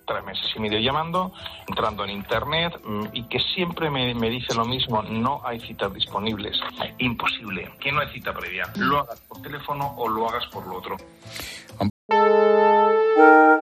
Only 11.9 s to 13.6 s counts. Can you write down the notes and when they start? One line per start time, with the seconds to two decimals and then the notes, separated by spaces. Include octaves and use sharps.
12.11 G#3 A4
13.17 D#4 A#4 G5